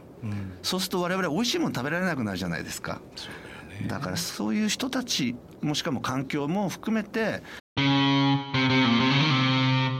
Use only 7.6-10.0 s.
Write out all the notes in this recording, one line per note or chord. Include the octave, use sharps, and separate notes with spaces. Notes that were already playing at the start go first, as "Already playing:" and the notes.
C#3
C3
C3
A#2
C3
C#3
D#3
C3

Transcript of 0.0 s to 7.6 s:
うん、そうすると我々美味しいもの食べられなくなるじゃないですか。だからそういう人たちもしかも環境も含めて